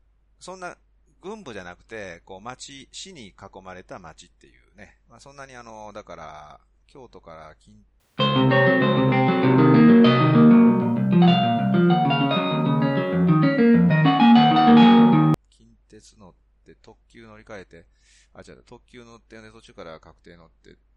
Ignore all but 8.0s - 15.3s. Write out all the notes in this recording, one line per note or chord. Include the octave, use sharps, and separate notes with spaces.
C#2 C5
C3
C4 C#5
F#3
C#2 C5
C3
C4
F#3
C3
D#3
A#3
F#3
C3 D#5
D#3
A#3
F#3
C2
A#2
C2
F3
F#5
C2 F5
A#2
C2
F3
D#2 F#5
C#3
F5
C#4
D#5
F#3
D#2
C#3
C#4
F#3
F2
D#3
C#4
A#3
F2
D#3 D#5
C#4 F#5
A#3 G#5
D#2 F#5
D#3
F#5
A#3
F#3 G#5
D#2
D#3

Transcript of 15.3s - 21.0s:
近鉄乗って特急乗り換えて、あ、違う、特急乗ってね、途中から確定乗って、